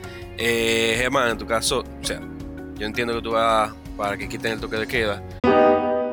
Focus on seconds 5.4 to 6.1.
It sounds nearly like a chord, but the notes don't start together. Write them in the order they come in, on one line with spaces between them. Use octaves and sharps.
B3 G4 D#4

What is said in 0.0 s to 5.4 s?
Eh, Germán, en tu caso, o sea, yo entiendo que tú vas para que quiten el toque de queda.